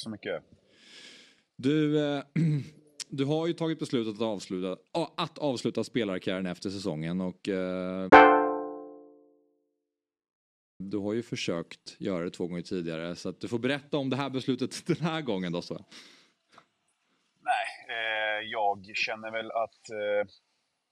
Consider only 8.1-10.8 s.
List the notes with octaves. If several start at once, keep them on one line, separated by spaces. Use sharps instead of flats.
D4 F4 A4 C5 F#5 G5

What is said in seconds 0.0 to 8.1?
så mycket. Du, eh, du har ju tagit beslutet att avsluta, att avsluta spelarkarriären efter säsongen och eh,